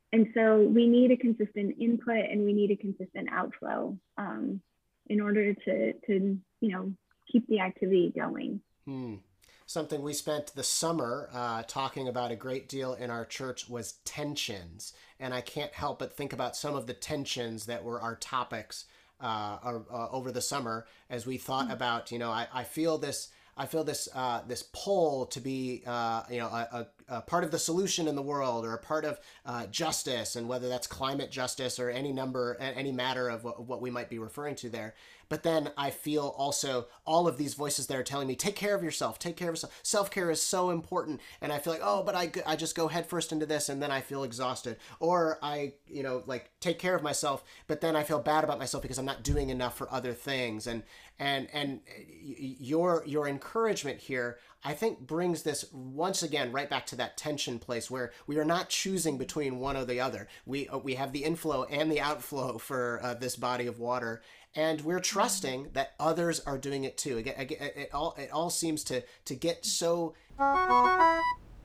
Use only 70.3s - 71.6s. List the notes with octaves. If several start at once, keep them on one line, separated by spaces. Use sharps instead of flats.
C#4
F#4 C#6
B3 C#6
F#4 C#6
E4 B5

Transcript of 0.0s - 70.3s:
and so we need a consistent input and we need a consistent outflow um, in order to to you know keep the activity going Hmm. Something we spent the summer uh, talking about a great deal in our church was tensions. And I can't help but think about some of the tensions that were our topics uh, uh, over the summer as we thought about, you know, I, I feel this. I feel this uh, this pull to be uh, you know a, a, a part of the solution in the world or a part of uh, justice and whether that's climate justice or any number any matter of what, what we might be referring to there. But then I feel also all of these voices that are telling me take care of yourself, take care of yourself. Self care is so important, and I feel like oh, but I I just go headfirst into this and then I feel exhausted, or I you know like take care of myself, but then I feel bad about myself because I'm not doing enough for other things and and and your your encouragement here i think brings this once again right back to that tension place where we are not choosing between one or the other. We uh, we have the inflow and the outflow for uh, this body of water and we're trusting that others are doing it too. Again again, it, it all it all seems to to get so